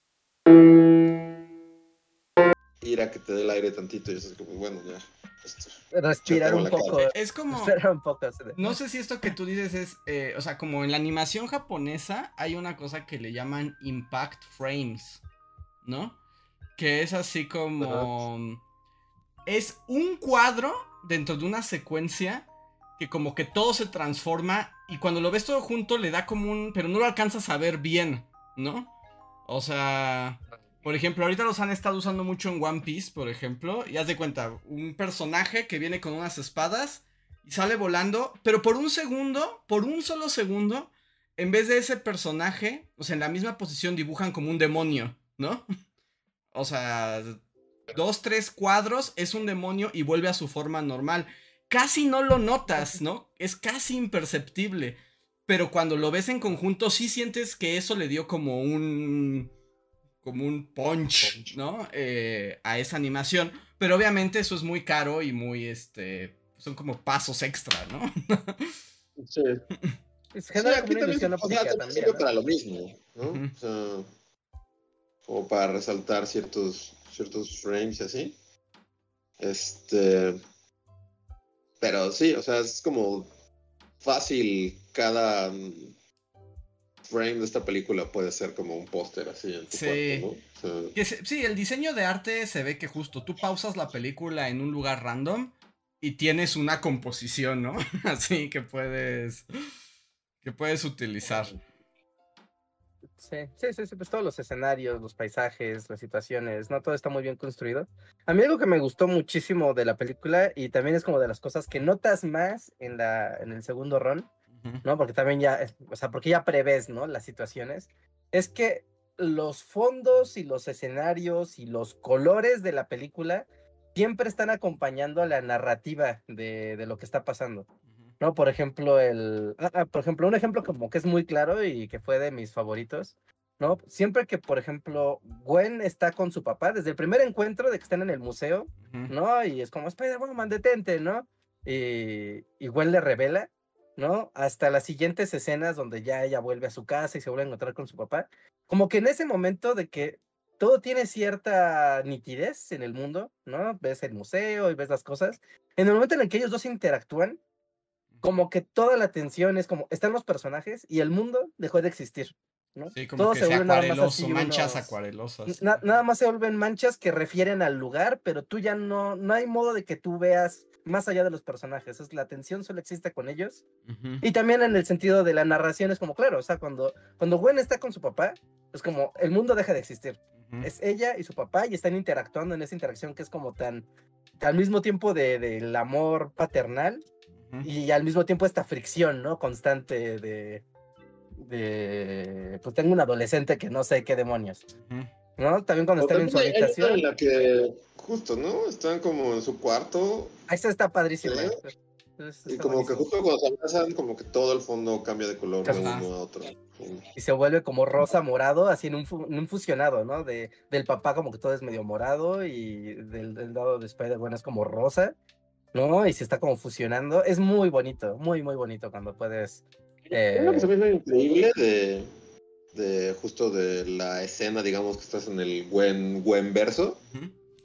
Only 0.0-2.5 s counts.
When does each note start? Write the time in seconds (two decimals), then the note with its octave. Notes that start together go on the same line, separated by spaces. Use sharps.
0.46 E3
2.37 F3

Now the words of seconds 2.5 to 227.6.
ir a que te dé el aire tantito y es como, bueno, ya. esto- Respirar un poco. Es como. Respirar un poco. así de- No sé si esto que tú dices es, eh, o sea, como en la animación japonesa hay una cosa que le llaman impact frames, ¿no? Que es así como... Es un cuadro dentro de una secuencia que como que todo se transforma y cuando lo ves todo junto le da como un... pero no lo alcanzas a ver bien, ¿no? O sea... Por ejemplo, ahorita los han estado usando mucho en One Piece, por ejemplo. Y haz de cuenta, un personaje que viene con unas espadas y sale volando, pero por un segundo, por un solo segundo, en vez de ese personaje, o sea, en la misma posición dibujan como un demonio, ¿no? O sea, dos, tres cuadros es un demonio y vuelve a su forma normal. Casi no lo notas, ¿no? Es casi imperceptible. Pero cuando lo ves en conjunto, sí sientes que eso le dio como un. Como un punch, Punch. ¿no? Eh, a esa animación. Pero obviamente eso es muy caro y muy este. Son como pasos extra, ¿no? Sí. Es Sí, genera aquí también, ilusión o sea, óptica también también. sirve ¿no? para lo mismo, ¿no? O sea, como para resaltar ciertos, ciertos frames y así. Este. Pero sí, o sea, es como fácil cada frame de esta película puede ser como un póster así en tu Sí. cuarto, ¿no? O sea, Que se- sí, el diseño de arte se ve que justo tú pausas la película en un lugar random y tienes una composición, ¿no? Así que puedes que puedes utilizar. Sí, sí, sí, sí, pues todos los escenarios, los paisajes, las situaciones, ¿no? Todo está muy bien construido. A mí algo que me gustó muchísimo de la película y también es como de las cosas que notas más en la en el segundo run. ¿No? Porque también ya, o sea, porque ya prevés, ¿no? Las situaciones. Es que los fondos y los escenarios y los colores de la película siempre están acompañando a la narrativa de, de lo que está pasando. ¿no? Por ejemplo, el, ah, ah, por ejemplo, un ejemplo como que es muy claro y que fue de mis favoritos, ¿no? Siempre que, por ejemplo, Gwen está con su papá, desde el primer encuentro de que están en el museo. ¿no? Y es como, Spider-Woman, detente, ¿no? Y, y Gwen le revela, ¿no? Hasta las siguientes escenas donde ya ella vuelve a su casa y se vuelve a encontrar con su papá. Como que en ese momento de que todo tiene cierta nitidez en el mundo, ¿no? Ves el museo y ves las cosas. En el momento en el que ellos dos interactúan, como que toda la atención es como, están los personajes y el mundo dejó de existir, ¿no? Sí, como Todo que se vuelve nada más así manchas unos- acuarelosas. Na- nada más se vuelven manchas que refieren al lugar, pero tú ya no, no hay modo de que tú veas más allá de los personajes. Es la atención solo existe con ellos. Y también en el sentido de la narración es como, claro, o sea, cuando, cuando Gwen está con su papá, es como, el mundo deja de existir. Es ella y su papá y están interactuando en esa interacción que es como tan, al mismo tiempo de- del amor paternal y al mismo tiempo esta fricción, ¿no? Constante de, de, pues tengo un adolescente que no sé qué demonios. ¿No? También cuando están en su habitación. en la que, justo, ¿no? Están como en su cuarto Ahí está, está padrísimo. Sí. ¿eh? Es- y está como que justo cuando se abrazan, como que todo el fondo cambia de color de uno a otro. Y se vuelve como rosa morado, así en un, en un fusionado, ¿no? De, del papá como que todo es medio morado y del, del lado de Spider-Man es como rosa, ¿no? Y se está como fusionando. Es muy bonito, muy, muy bonito cuando puedes... Es lo que se eh, me hizo increíble de, de justo de la escena, digamos, que estás en el buen, buen verso.